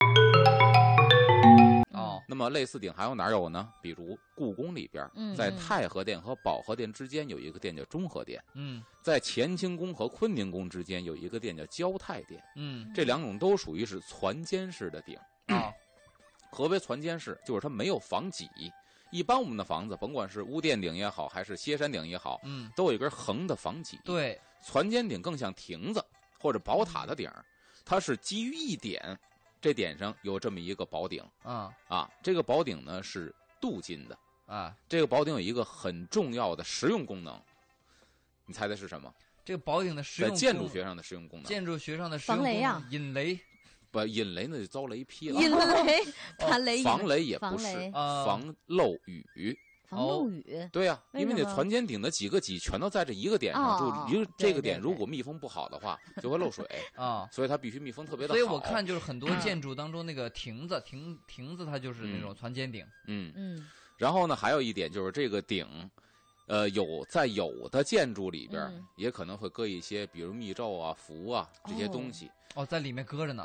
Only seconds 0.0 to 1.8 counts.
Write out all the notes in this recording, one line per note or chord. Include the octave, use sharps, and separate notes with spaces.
A#2
A4
D#3
G5
A#2
F#5
C3
B4
G#2
A#3
F#5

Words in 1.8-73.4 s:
哦那么类似顶还有哪有呢？比如故宫里边，嗯在太和殿和保和殿之间有一个殿叫中和殿，嗯在乾清宫和坤宁宫之间有一个殿叫交泰殿。嗯这两种都属于是攒尖式的顶。啊何为攒尖式？就是它没有房脊。一般我们的房子，甭管是屋殿顶也好，还是歇山顶也好，嗯，都有一根横的房脊。对，攒尖顶更像亭子或者宝塔的顶儿，它是基于一点，这点上有这么一个宝顶啊啊。这个宝顶呢是镀金的，啊，这个宝顶有一个很重要的实用功能，你猜的是什么？这个宝顶的实用在建筑学上的实用功能，建筑学上的实用防雷呀功能引雷不引雷那就遭雷劈了。引雷防雷也不是防漏雨。防漏雨对呀、因为你船尖顶的几个脊全都在这一个点上，哦就一个这个点如果密封不好的话，就会漏水，啊。所以它必须密封特别的好。所以我看，就是很多建筑当中那个亭子，亭亭子它就是那种船尖顶。嗯，嗯然后呢，还有一点就是这个顶，呃，有在有的建筑里边、嗯也可能会搁一些，比如密咒啊、符啊这些东西哦，在里面搁着呢。